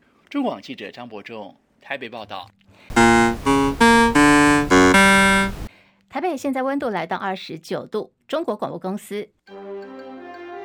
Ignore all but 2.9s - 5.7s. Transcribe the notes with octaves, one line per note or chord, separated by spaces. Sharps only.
A#2
C#3
A#3
D3
F#2
G3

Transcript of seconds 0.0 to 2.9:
中广记者张伯仲台北报道。